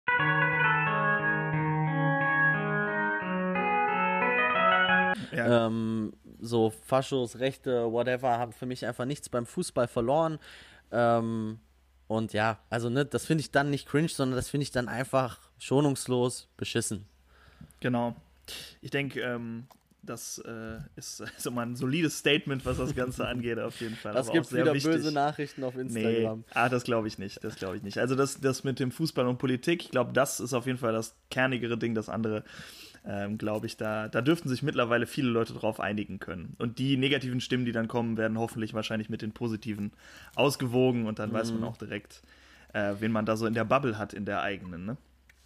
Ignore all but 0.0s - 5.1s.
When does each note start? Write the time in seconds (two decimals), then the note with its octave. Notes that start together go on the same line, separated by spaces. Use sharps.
0.08 B4
0.19 D#3 C#5
0.42 B4
0.53 D#3
0.59 B4
0.64 A4
0.87 G#3 C#5
1.19 D#3
1.53 D#3
1.87 C#4
2.21 D#3 C#5
2.54 G#3
2.87 D#4
3.22 F#3
3.55 B3 G#4
3.88 F#3 A4
4.21 B3 B4
4.38 D#5
4.50 D#5
4.55 F#3 E5
4.72 F#5
4.89 F#3 G#5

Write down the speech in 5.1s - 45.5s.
Ja. Ähm, so Faschos, Rechte, whatever, haben für mich einfach nichts beim Fußball verloren. Ähm, und ja, also ne, das finde ich dann nicht cringe, sondern das finde ich dann einfach schonungslos beschissen. Genau. Ich denke, ähm, das äh, ist so mal ein solides Statement, was das Ganze angeht, auf jeden Fall. Das gibt wieder wichtig. böse Nachrichten auf Instagram. Nee, ah, das glaube ich nicht. Das glaube ich nicht. Also das, das mit dem Fußball und Politik, ich glaube, das ist auf jeden Fall das kernigere Ding. Das andere, ähm, glaube ich, da, da dürften sich mittlerweile viele Leute drauf einigen können. Und die negativen Stimmen, die dann kommen, werden hoffentlich wahrscheinlich mit den positiven ausgewogen und dann mhm. weiß man auch direkt, äh, wen man da so in der Bubble hat, in der eigenen, ne?